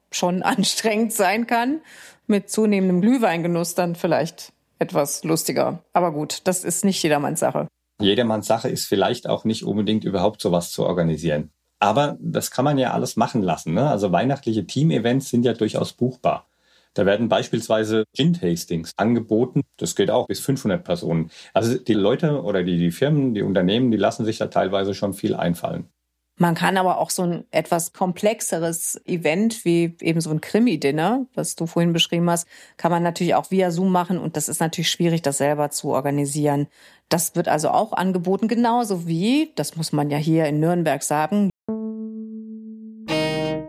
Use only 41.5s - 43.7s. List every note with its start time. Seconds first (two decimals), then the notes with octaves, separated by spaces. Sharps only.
41.69 A3
43.09 C2 D#3 D#4